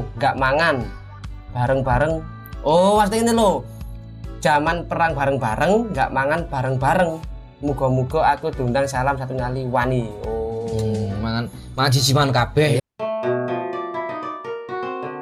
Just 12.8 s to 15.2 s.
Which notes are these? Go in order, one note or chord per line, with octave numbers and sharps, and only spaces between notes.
A3
B2
F3
D5
E4
D#4
D5
A#4
F#4
C4
D3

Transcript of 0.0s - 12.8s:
nggak mangan bareng-bareng oh pasti ini loh zaman perang bareng-bareng nggak mangan bareng-bareng muga-muga aku diundang salam satu nyali wani oh Hmm, mangan mangan ciciman kabeh